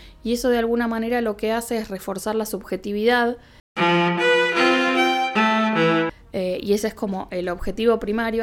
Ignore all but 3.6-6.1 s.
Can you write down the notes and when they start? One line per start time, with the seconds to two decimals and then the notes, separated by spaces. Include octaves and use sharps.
3.76 F3
4.19 B4
4.54 C4 F4
4.96 G5
5.35 A3
5.75 E3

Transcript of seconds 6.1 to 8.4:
eh, y ese es como el objetivo primario.